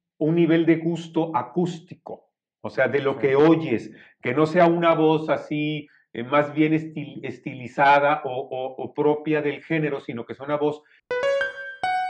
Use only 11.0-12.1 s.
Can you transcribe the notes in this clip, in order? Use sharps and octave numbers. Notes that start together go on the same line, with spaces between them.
B4
C#5
G6
F#5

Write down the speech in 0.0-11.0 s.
un nivel de gusto acústico, o sea, de lo que oyes, que no sea una voz así eh, más bien estilizada o, propia del género, sino que es una voz